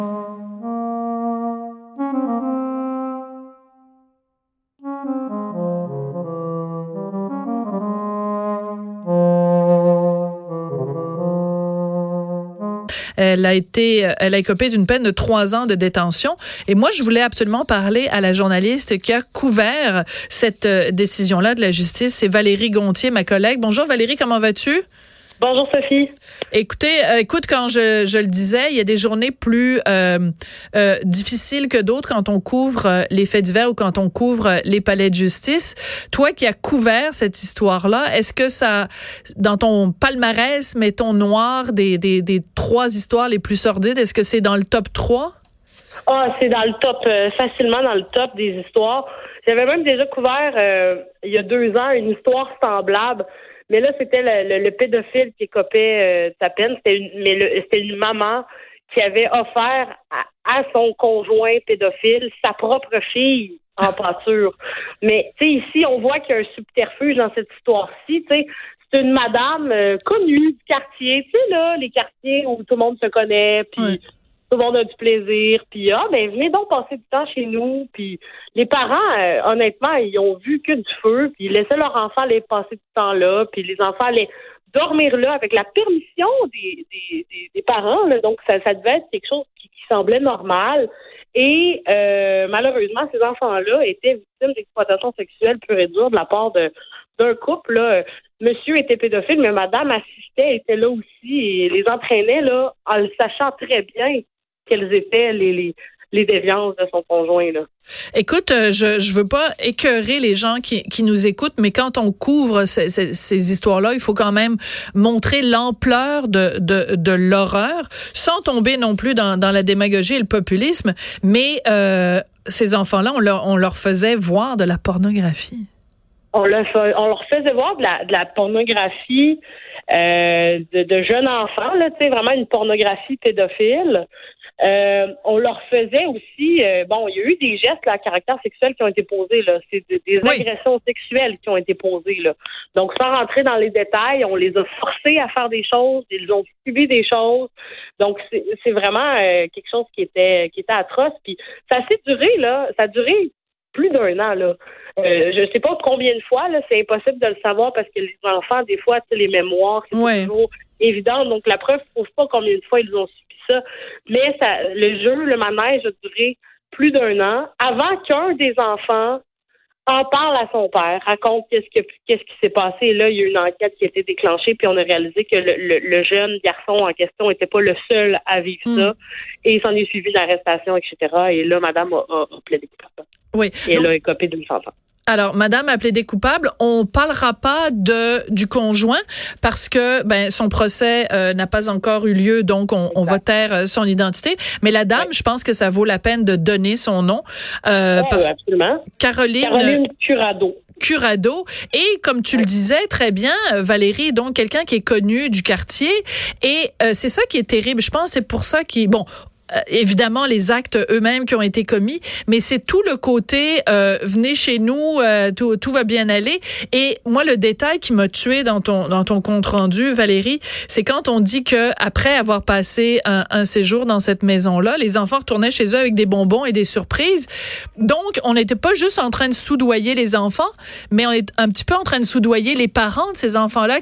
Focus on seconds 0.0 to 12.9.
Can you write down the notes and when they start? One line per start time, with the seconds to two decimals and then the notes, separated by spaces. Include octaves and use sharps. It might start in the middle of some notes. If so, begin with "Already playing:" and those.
Already playing: G#3
0.58 A#3
1.99 C#4
2.13 C4
2.27 A#3
2.40 C4
4.82 C#4
5.06 C4
5.29 G#3
5.53 F3
5.87 C#3
6.13 F3
6.23 E3
6.94 G3
7.12 G3
7.29 C#4
7.46 A#3
7.65 G#3
7.72 G3
7.80 G#3
9.05 F3
10.47 E3
10.70 C#3
10.77 C3
10.86 C#3
10.94 E3
11.17 F3
12.59 G#3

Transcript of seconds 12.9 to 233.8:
Elle a été, elle a écopé d'une peine de trois ans de détention. Et moi, je voulais absolument parler à la journaliste qui a couvert cette euh, décision-là de la justice. C'est Valérie Gontier, ma collègue. Bonjour Valérie, comment vas-tu? Bonjour Sophie. Écoutez, euh, écoute, quand je, je, le disais, il y a des journées plus euh, euh, difficiles que d'autres quand on couvre euh, les faits divers ou quand on couvre euh, les palais de justice. Toi qui as couvert cette histoire-là, est-ce que ça, dans ton palmarès, mettons noir, des, des, des trois histoires les plus sordides, est-ce que c'est dans le top 3? Ah, c'est dans le top, euh, facilement dans le top des histoires. J'avais même déjà couvert euh, il y a deux ans une histoire semblable. Mais là, c'était le, le, le, pédophile qui copait euh, sa peine. C'était une, mais c'était une maman qui avait offert à, à, son conjoint pédophile sa propre fille en pâture. Mais tu sais, ici, on voit qu'il y a un subterfuge dans cette histoire-ci. C'est une madame euh, connue du quartier. Tu sais là, les quartiers où tout le monde se connaît. Ouais tout le monde a du plaisir, puis ah, ben venez donc passer du temps chez nous, puis les parents, euh, honnêtement, ils ont vu que du feu, puis ils laissaient leurs enfants aller passer du temps là, puis les enfants allaient dormir là avec la permission des, des, des, parents, là, donc ça, devait être quelque chose qui, qui semblait normal. Et euh, malheureusement, ces enfants-là étaient victimes d'exploitation sexuelle pure et dure de la part de d'un couple. Là. Monsieur était pédophile, mais madame assistait, était là aussi et les entraînait là, en le sachant très bien quelles étaient les, les, les déviances de son conjoint. Là. Écoute, euh, je je veux pas écœurer les gens qui, qui nous écoutent, mais quand on couvre ces, ces, ces histoires-là, il faut quand même montrer l'ampleur de, de, de l'horreur, sans tomber non plus dans, dans la démagogie et le populisme. Mais euh, ces enfants-là, on leur, on leur faisait voir de la pornographie. On leur, on leur faisait voir de la, de la pornographie euh, de, de, jeunes enfants, là, vraiment une pornographie pédophile. Euh, on leur faisait aussi, euh, bon, il y a eu des gestes là, à caractère sexuel qui ont été posés, là. C'est des, des oui. agressions sexuelles qui ont été posées, là. Donc, sans rentrer dans les détails, on les a forcés à faire des choses, ils ont subi des choses. Donc, c'est vraiment euh, quelque chose qui était qui était atroce. Puis, ça s'est duré, là, ça a duré plus d'un an, là. Euh, je sais pas combien de fois, là, c'est impossible de le savoir parce que les enfants, des fois, les mémoires, c'est ouais. toujours évident. Donc, la preuve ne prouve pas combien de fois ils ont subi ça. Mais ça, le jeu, le manège a duré plus d'un an avant qu'un des enfants en parle à son père, raconte qu'est-ce qui, qu'est-ce qui s'est passé. Et là, il y a eu une enquête qui a été déclenchée, puis on a réalisé que le, le, le jeune garçon en question n'était pas le seul à vivre mm. ça. Et il s'en est suivi une arrestation, etc. Et là, madame a, a, a plaidé coupable. Oui. Et Donc, elle a écopé d'une enfants. Alors, Madame a plaidé coupable. On parlera pas de du conjoint parce que ben son procès euh, n'a pas encore eu lieu, donc on, on va taire euh, son identité. Mais la dame, ouais. je pense que ça vaut la peine de donner son nom. Euh, ouais, parce absolument. Caroline, Caroline Curado. Curado. Et comme tu le disais très bien, Valérie, donc quelqu'un qui est connu du quartier. Et euh, c'est ça qui est terrible. Je pense c'est pour ça qu'il bon euh, évidemment les actes eux-mêmes qui ont été commis, mais c'est tout le côté euh, venez chez nous, euh, tout, tout va bien aller. Et moi, le détail qui m'a tué dans ton dans ton compte rendu, Valérie, c'est quand on dit que après avoir passé un, un séjour dans cette maison-là, les enfants retournaient chez eux avec des bonbons et des surprises. Donc, on n'était pas juste en train de soudoyer les enfants, mais on est un petit peu en train de soudoyer les parents de ces enfants-là